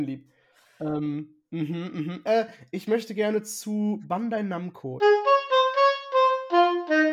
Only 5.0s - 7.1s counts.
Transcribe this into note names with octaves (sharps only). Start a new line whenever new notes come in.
G#4
C#5
C5
C#5
C5
F4
D#4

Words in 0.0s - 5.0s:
lieb. Ähm, mh, mh. Äh, ich möchte gerne zu Bandai Namco